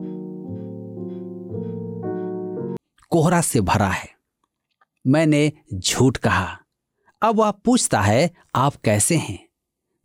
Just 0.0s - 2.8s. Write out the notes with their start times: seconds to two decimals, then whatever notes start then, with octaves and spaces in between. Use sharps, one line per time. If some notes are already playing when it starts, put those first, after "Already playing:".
Already playing: D#3 F#3 A#3
0.44 A2 F#3 C4
0.96 F#3 C4 F4
1.49 A2 F3 A#3
2.03 F#3 A3 D#4 F#4
2.56 C#3 F#3 A#3 F4